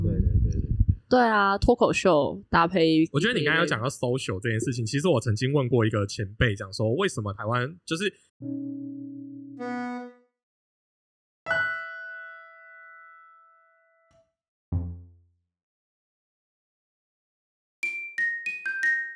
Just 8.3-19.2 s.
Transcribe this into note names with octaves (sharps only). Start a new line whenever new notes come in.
B2 C#4 D#4
B3
E5 F#6
F2
D7
A#6
D#7
G6
A#6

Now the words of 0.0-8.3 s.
对对对对，对啊，脱口秀搭配。我觉得你刚刚有讲到 social 这件事情，其实我曾经问过一个前辈，讲说为什么台湾就是